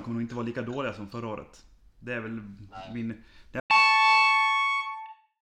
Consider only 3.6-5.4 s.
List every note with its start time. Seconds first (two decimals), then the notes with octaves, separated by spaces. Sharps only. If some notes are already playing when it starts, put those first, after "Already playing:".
3.71 A5 C#6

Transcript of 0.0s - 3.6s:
kommer nog inte vara lika dåliga som förra året. Det är väl Nej. min... När jag